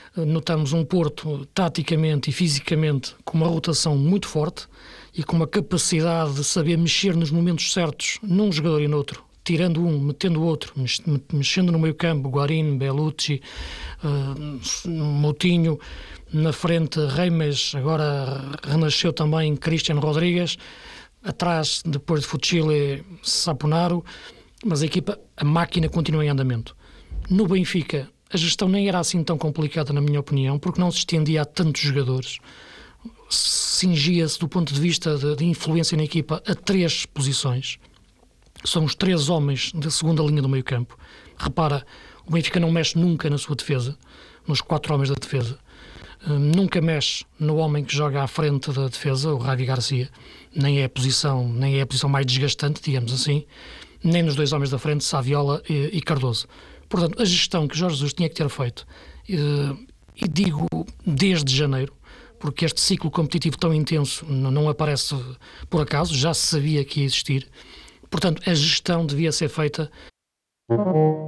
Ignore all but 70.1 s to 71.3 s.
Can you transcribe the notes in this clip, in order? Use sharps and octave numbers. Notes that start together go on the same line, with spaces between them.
A#2
G#3
F#3
D#3